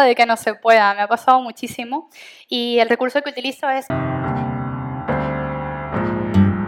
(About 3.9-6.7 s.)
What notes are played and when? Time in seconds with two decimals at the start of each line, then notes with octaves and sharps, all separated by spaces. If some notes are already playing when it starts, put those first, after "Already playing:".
Already playing: G1 F2 C3 D#3
4.24 D#2 D3 G3
5.08 D2 D3 G3 C4
5.92 A#1 G#2 F3
6.34 G2